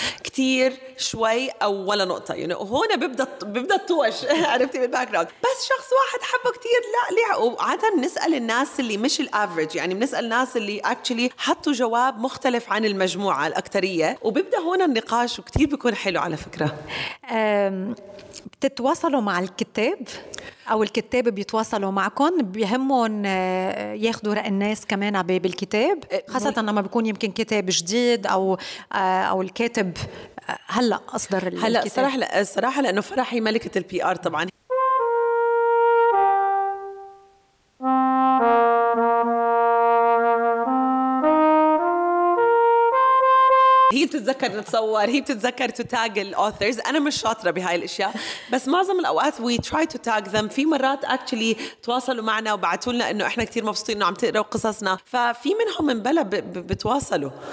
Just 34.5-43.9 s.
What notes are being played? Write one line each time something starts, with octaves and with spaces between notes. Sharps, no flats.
C5
A#4
G4
C4
A#3
A#3
A#3
C4
D#4
F4
A#4
C5
C5
C5